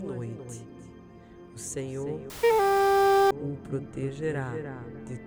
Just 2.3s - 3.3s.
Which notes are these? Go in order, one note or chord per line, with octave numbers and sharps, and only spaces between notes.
A#4
A4
G4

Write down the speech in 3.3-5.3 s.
o protegerá de